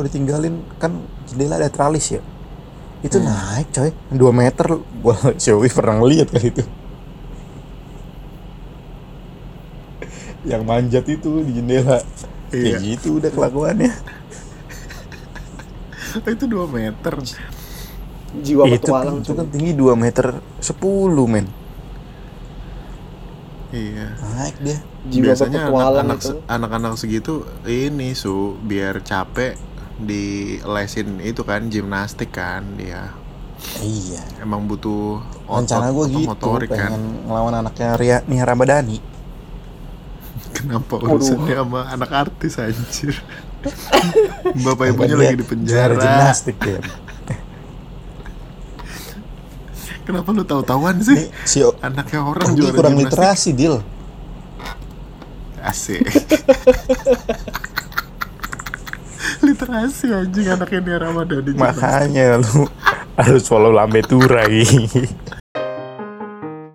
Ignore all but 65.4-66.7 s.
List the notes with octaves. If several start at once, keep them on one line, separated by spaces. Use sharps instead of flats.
C3 C5 D#5
C3
G#3
G#3
D#3